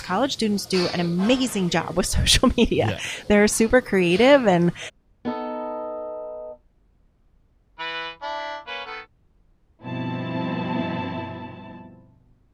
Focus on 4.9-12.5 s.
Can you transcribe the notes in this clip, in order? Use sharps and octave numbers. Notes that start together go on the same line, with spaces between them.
B3 D#4 A4 D#5
E3 B4
D4 E4
A#3 C#4 B4
D#3 B3 A4
G2 B2 F3 C4 E4 A5